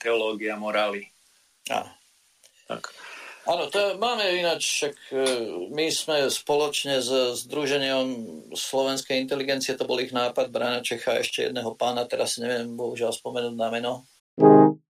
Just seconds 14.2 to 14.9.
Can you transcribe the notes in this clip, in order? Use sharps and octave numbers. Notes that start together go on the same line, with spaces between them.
C3 D#3 G#3 D#4 G#4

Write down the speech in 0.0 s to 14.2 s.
Teológia Morali. Áno. Tak. Áno, to máme ináč, však e, my sme spoločne s Združením Slovenskej inteligencie, to bol ich nápad, Brana Čecha a ešte jedného pána, teraz neviem bohužiaľ spomenúť na meno,